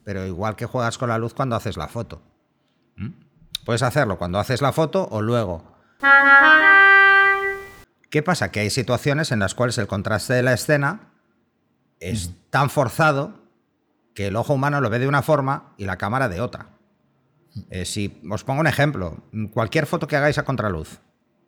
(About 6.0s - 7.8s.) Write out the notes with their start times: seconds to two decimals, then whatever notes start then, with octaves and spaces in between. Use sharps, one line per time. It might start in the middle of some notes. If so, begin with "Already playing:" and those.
6.03 C#4
6.23 C#4
6.42 D#4
6.62 G4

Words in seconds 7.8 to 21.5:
¿Qué pasa? Que hay situaciones en las cuales el contraste de la escena es tan forzado que el ojo humano lo ve de una forma y la cámara de otra. Eh, si os pongo un ejemplo, cualquier foto que hagáis a contraluz,